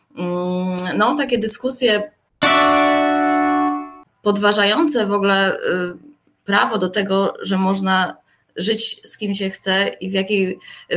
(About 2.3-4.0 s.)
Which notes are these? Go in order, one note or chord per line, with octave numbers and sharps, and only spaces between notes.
D4 F#4 D5 E5